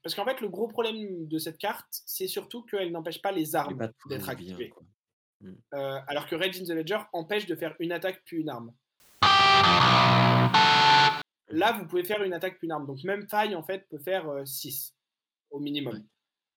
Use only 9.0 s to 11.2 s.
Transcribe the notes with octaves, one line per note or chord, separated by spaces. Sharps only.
F#2 G4
F2
B1
F#4 A4